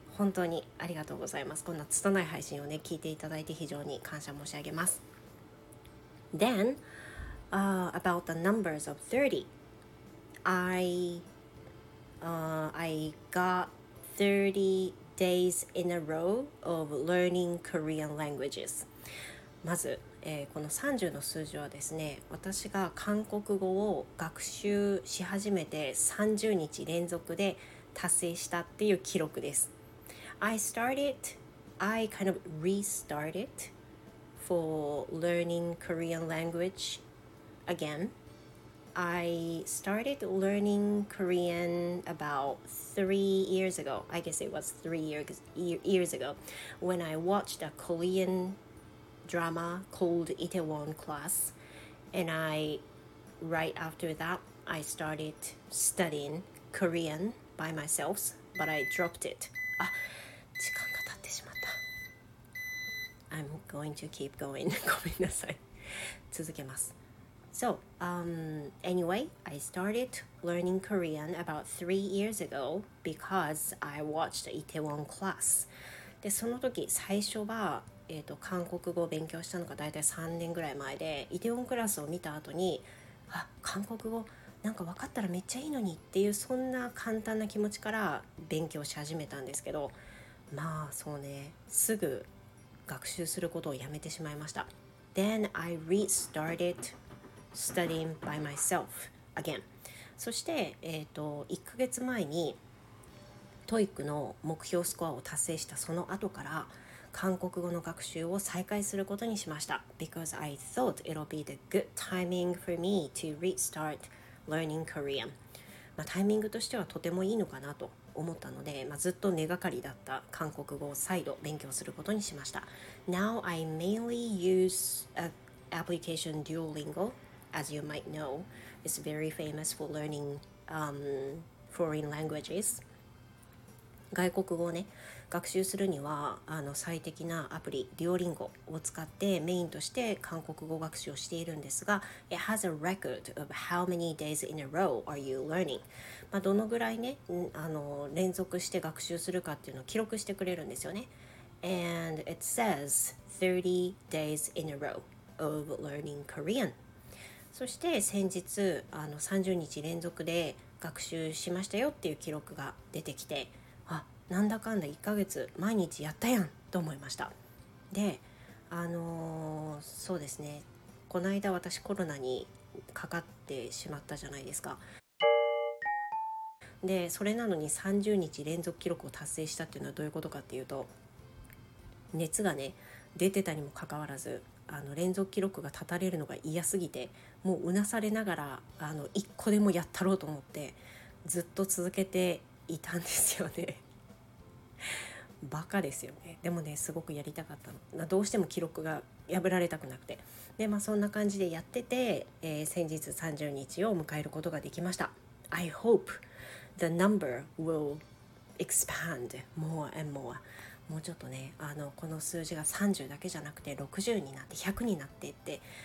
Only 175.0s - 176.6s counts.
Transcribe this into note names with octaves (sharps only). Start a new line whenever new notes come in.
A#4 D5 G#5 D6 C7 F#7
G#5 A#6
A5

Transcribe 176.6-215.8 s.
でそれなのに30日連続記録を達成したっていうのはどういうことかっていうと 熱がね出てたにもかかわらずあの連続記録が立たれるのが嫌すぎてもううなされながらあの一個でもやったろうと思ってずっと続けていたんですよね。バカですよね。でもねすごくやりたかったの。どうしても記録が破られたくなくて。でまあそんな感じでやってて、えー、先日30日を迎えることができました。I hope the number will expand more and more. もうちょっとねあのこの数字が30だけじゃなくて60になって100になってって